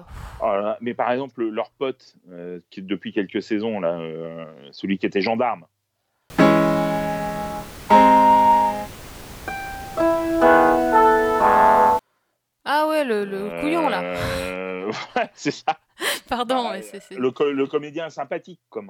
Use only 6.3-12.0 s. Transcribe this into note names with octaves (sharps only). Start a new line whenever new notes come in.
E3 G#3 C#4
G#3 C4 A#5
G5
E4 E5
D#3 E3 B3 G#4 E5 F#5
A4
G2 G#3 A3 B3 A4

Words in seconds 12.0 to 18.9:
Ah ouais, le, le couillon là. ouais, c'est ça. Pardon, Ah, ouais, c'est. c'est- Le, co- le comédien sympathique, comme.